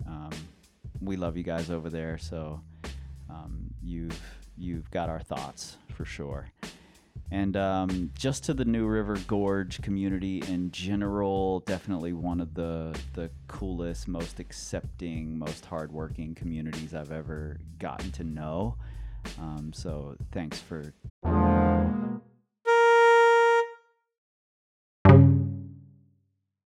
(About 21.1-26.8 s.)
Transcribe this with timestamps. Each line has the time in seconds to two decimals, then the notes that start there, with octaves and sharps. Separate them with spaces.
21.25 E2 B2 D3 F3 G#3 A#3
22.67 A#4
25.05 G2 C#3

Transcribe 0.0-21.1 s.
Um, we love you guys over there, so um, you've you've got our thoughts for sure. And um, just to the New River Gorge community in general, definitely one of the the coolest, most accepting, most hardworking communities I've ever gotten to know. Um, so thanks for